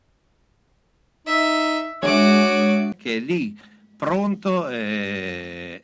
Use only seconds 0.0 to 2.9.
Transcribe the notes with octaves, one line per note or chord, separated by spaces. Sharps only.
D#4 E5
G#3 D4 F#4 C#5 E5 D6